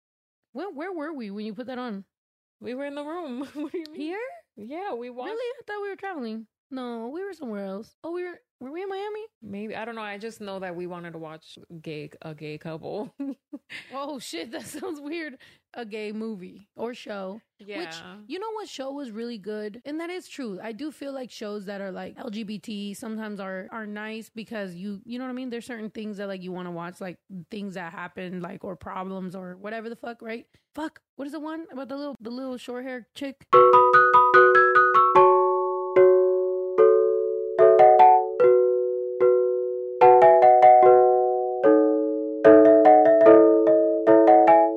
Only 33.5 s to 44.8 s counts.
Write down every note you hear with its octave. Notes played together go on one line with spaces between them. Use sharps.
F#4 B4 C#6 E6
B5 D#6
D#6 F#6
B5 D#6
F#4 B4 D#6 F#6
E6 G#6
D#6 F#6
C#6 E6
F#4 C#5 A5 C#6
F#4 C#5
F#4 A4 C#5
F#4 A4 C#5 E5
D#5 F#5
F#5 A5
F#4 B4
F#4 B4
F#4 B4 F#5 A5
E5 G#5
D#5 F#5
D#5 F#5
F#4 B4
D#4 A4 C#5
D#4 A4 C#5 E5
E5
D#5 F#5
E5
E5
E4 A4 C#5 D#5
D#5
E4 A4 C#5 E5
D#5 F#5
E5 G#5